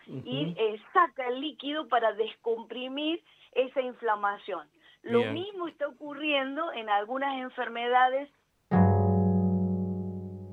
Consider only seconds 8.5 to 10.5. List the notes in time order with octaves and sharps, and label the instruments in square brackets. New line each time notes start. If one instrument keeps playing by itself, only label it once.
[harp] G2 F#3 G#3